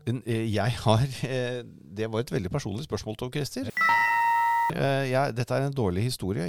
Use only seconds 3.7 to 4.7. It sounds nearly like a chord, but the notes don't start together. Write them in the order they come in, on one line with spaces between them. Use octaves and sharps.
B6 E6 A#6 A#5